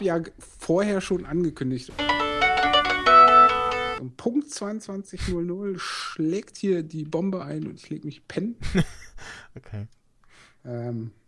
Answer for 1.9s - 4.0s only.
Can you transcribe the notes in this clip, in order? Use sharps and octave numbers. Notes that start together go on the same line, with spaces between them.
D4
B5
A4
F#4 F#5
F#5
D4
D5
F#4 F#5
B3 E5
A4
B3
A4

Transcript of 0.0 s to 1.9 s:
ja vorher schon angekündigt,